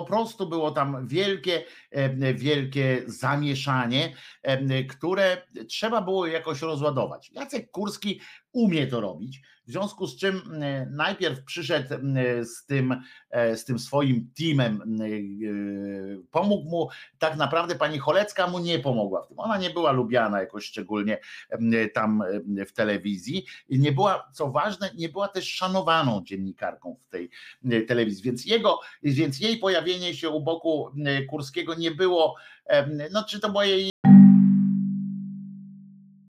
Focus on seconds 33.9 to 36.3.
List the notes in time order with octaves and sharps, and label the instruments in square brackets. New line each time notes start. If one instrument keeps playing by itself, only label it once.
[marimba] D3 G3 B3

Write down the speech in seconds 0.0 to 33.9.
prostu było tam wielkie, e, wielkie zamieszanie, które trzeba było jakoś rozładować. Jacek Kurski umie to robić, w związku z czym najpierw przyszedł z tym, z tym swoim teamem, pomógł mu, tak naprawdę pani Cholecka mu nie pomogła w tym. Ona nie była lubiana jakoś szczególnie tam w telewizji. Nie była, co ważne, nie była też szanowaną dziennikarką w tej telewizji, więc jego, więc jej pojawienie się u boku Kurskiego nie było, no czy to była jej